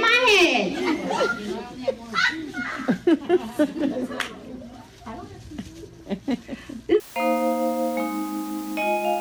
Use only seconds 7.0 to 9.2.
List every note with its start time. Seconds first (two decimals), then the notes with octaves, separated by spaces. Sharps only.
7.16 A#3 D#4 C5 F5
7.97 G#3 C4 D#4
8.77 G#3 D#5 G#5
8.82 F4
9.05 F5